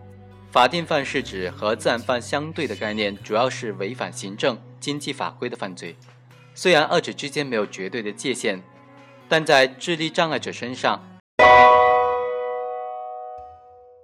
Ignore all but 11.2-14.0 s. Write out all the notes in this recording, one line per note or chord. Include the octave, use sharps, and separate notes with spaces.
B4 D#5 F#5 C#6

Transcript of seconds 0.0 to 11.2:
法定犯是指和自然犯相对的概念，主要是违反行政、经济法规的犯罪。虽然二者之间没有绝对的界限。但在智力障碍者身上，